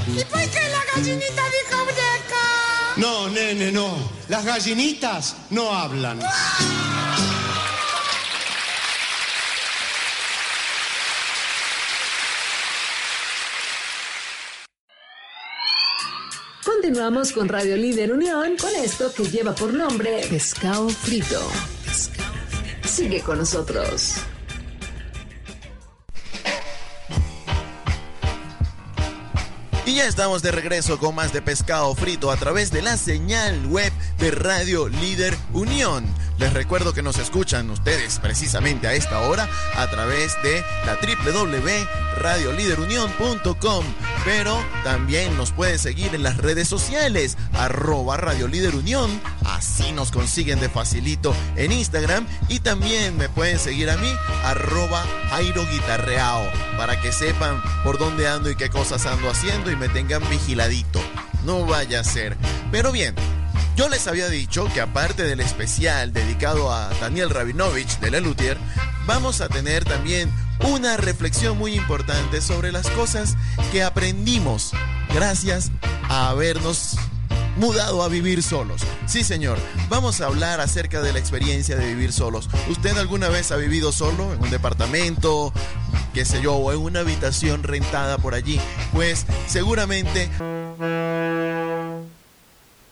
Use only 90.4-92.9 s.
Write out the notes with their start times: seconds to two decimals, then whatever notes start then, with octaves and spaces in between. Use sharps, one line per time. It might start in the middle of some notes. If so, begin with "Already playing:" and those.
Already playing: E3
90.79 E3